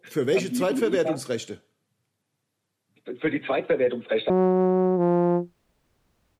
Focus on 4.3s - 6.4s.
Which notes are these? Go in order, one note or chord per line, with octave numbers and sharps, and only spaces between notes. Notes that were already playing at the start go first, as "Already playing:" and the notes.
Already playing: F#3
F3